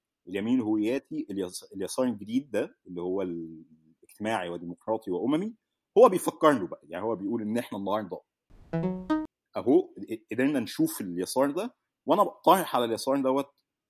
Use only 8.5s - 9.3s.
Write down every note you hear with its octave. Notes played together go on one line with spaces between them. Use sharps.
E3
F#3
D#4